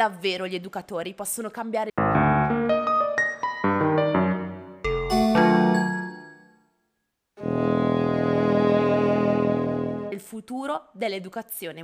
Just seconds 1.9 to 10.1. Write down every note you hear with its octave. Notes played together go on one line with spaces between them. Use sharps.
G#1
D2
A#3
D#5
D#6
D5
A#6
B5
G2
D#3
D5
F#2
F1 A4
A3 F#4
D#3 F#3 D4 F4
G#6
E1 G#3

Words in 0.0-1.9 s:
davvero gli educatori possono cambiare